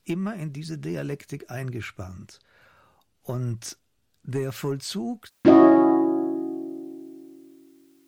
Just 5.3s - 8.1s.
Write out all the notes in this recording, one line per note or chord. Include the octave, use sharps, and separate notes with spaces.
C#4 E4 F#4 D#5